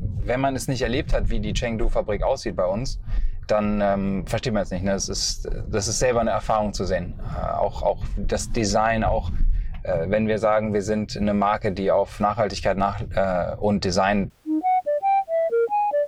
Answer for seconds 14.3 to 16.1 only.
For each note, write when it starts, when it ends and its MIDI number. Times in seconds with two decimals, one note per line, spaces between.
14.47 14.61 63
14.63 14.78 78
14.86 14.97 74
15.02 15.19 79
15.29 15.50 76
15.51 15.68 70
15.70 15.90 80
15.92 16.02 74